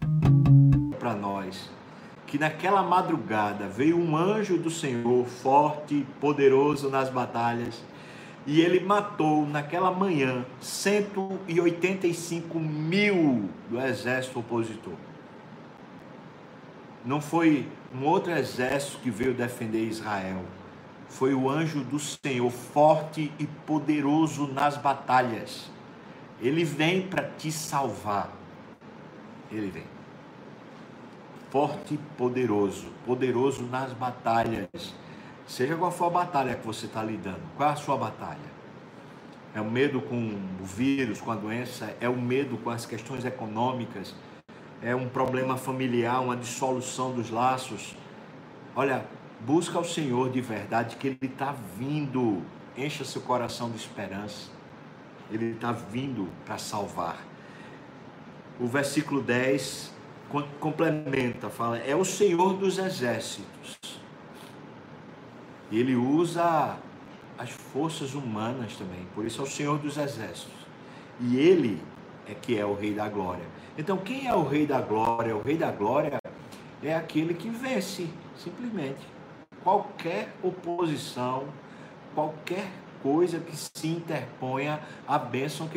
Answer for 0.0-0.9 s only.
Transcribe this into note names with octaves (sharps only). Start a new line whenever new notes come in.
D#3
C#3 E3
C#3
D4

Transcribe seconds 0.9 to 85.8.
para nós que naquela madrugada veio um anjo do Senhor, forte poderoso nas batalhas, e ele matou naquela manhã 185 mil do exército opositor. Não foi um outro exército que veio defender Israel, foi o anjo do Senhor, forte e poderoso nas batalhas. Ele vem para te salvar. Ele vem forte e poderoso, poderoso nas batalhas. Seja qual for a batalha que você está lidando, qual é a sua batalha? É o medo com o vírus, com a doença? É o medo com as questões econômicas? É um problema familiar, uma dissolução dos laços? Olha, busca o Senhor de verdade, que Ele está vindo. Encha seu coração de esperança. Ele está vindo para salvar. O versículo 10 complementa, fala, é o Senhor dos exércitos. Ele usa as forças humanas também, por isso é o Senhor dos exércitos. E ele é que é o Rei da Glória. Então, quem é o Rei da Glória? O Rei da Glória é aquele que vence, simplesmente. Qualquer oposição, qualquer coisa que se interponha à bênção que